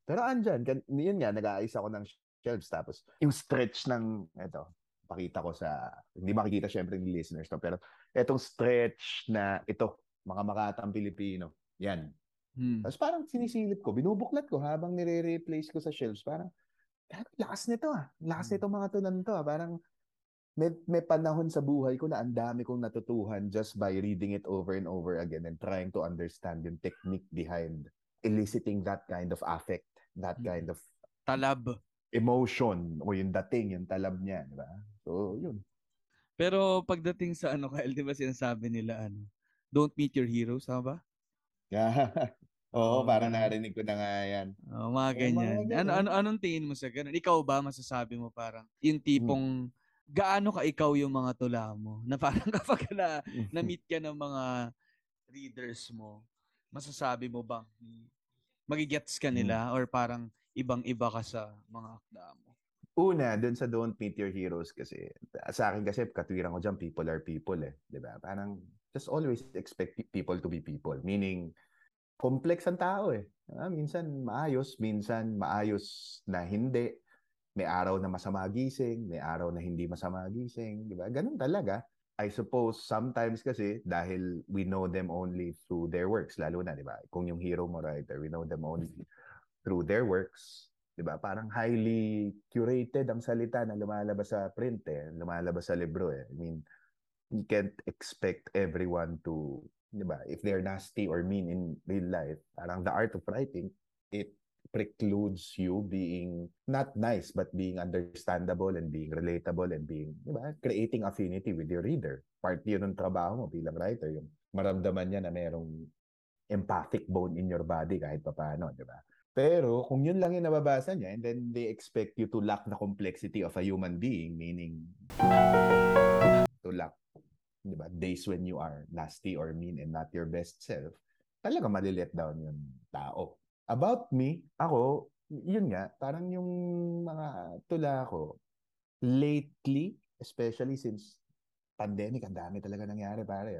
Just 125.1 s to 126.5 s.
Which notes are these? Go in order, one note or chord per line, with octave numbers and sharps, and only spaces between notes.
A#2 F#3 G5
E5
F#5
A#4
A#4
C#5
B2 F#3 E5